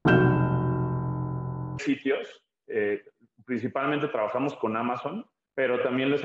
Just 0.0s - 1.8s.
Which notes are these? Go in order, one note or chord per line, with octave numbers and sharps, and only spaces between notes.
F1 B1 F#4 F6 G6 E7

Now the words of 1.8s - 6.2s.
sitios. Eh, principalmente trabajamos con Amazon, pero también les